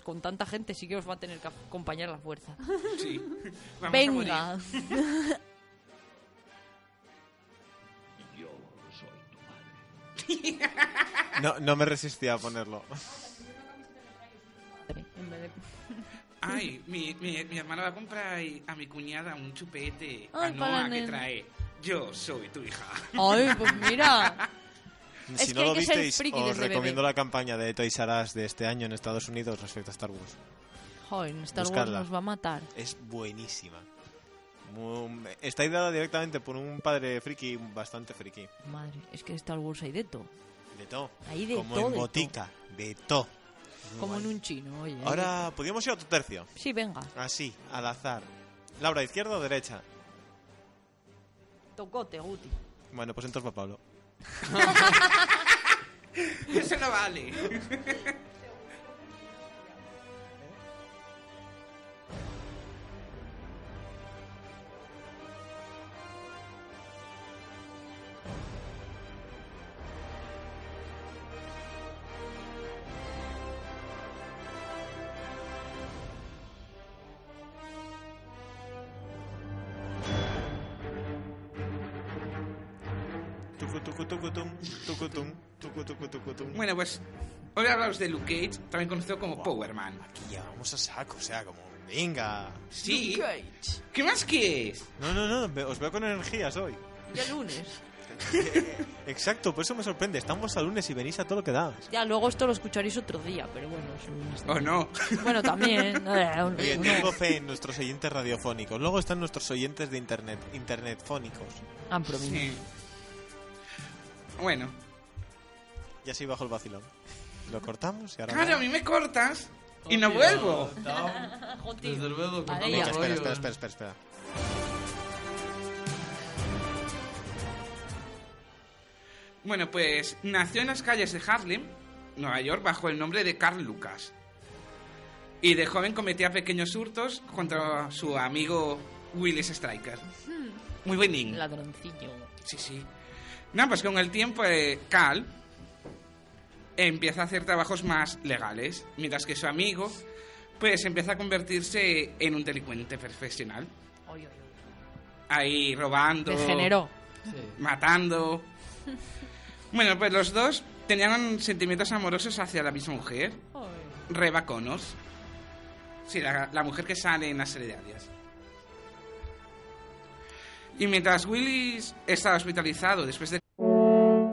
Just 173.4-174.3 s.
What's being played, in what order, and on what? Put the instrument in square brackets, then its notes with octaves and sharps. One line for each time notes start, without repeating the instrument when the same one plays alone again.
[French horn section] F#3 A3